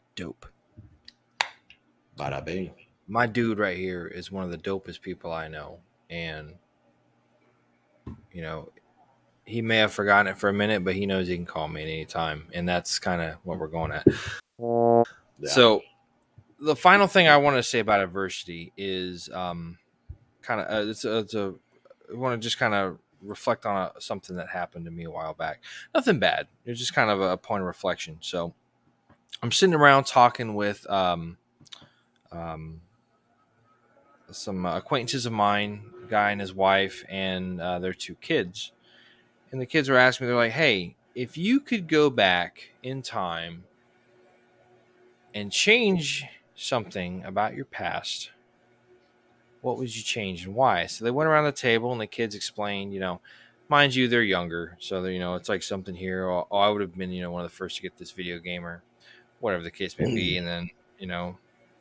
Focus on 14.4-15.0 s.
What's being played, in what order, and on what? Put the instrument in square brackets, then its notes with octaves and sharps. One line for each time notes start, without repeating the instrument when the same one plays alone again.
[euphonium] A#2